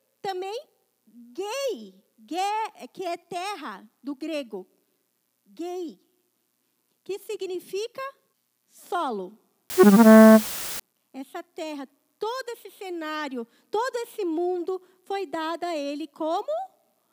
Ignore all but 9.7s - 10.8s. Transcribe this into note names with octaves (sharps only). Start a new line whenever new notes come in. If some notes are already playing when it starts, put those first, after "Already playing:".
F#4
G#3
G3
A#3
A3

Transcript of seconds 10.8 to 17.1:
Essa terra, todo esse cenário, todo esse mundo foi dado a ele como